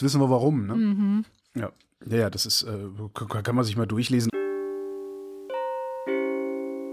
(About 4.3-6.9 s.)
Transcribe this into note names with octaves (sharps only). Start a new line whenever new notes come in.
D4 G4
C5 A#5
C#4 E4 G4 C5 C#7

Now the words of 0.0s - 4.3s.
wissen wir warum. Ne? Mhm. Ja. Ja, ja, das ist, äh, kann man sich mal durchlesen,